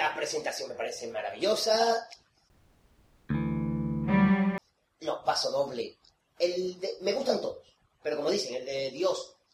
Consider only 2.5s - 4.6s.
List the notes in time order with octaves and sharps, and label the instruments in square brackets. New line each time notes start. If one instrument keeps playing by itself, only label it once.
[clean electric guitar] D2 E3
[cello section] F#3 G3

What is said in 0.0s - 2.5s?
La presentación me parece maravillosa.